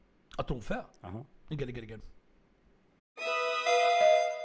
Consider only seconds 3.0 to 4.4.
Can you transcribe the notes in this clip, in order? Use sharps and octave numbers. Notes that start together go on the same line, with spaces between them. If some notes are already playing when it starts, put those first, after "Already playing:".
B4 E5 D#6
F5
D#5